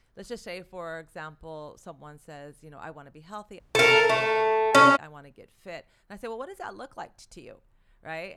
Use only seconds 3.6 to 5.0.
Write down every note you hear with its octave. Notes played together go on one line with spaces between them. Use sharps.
A4 A#4
A3
C#4